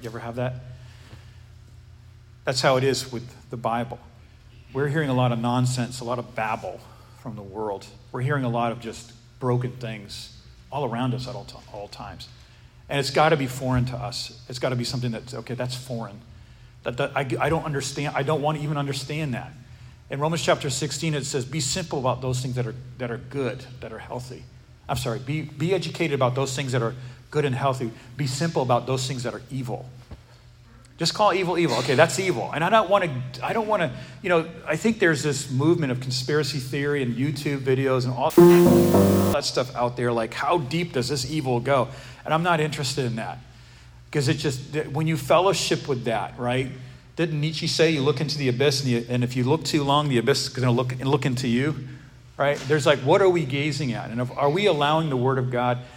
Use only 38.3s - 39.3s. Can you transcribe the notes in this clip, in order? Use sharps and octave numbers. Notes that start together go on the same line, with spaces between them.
F3
G1
G2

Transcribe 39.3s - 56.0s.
that stuff out there. Like, how deep does this evil go? And I'm not interested in that. Because it just, when you fellowship with that, right? Didn't Nietzsche say you look into the abyss and, you, and if you look too long, the abyss is going to look, look into you? Right? There's like, what are we gazing at? And if, are we allowing the Word of God